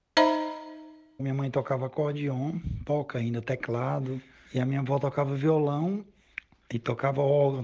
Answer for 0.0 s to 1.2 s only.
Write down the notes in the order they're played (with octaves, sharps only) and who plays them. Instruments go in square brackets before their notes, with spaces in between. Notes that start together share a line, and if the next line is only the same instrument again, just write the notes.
[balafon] D#4 C5 D#5 E5 A#5 B5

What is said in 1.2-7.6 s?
Minha mãe tocava acordeon, toca ainda teclado, e a minha avó tocava violão. e tocava órgão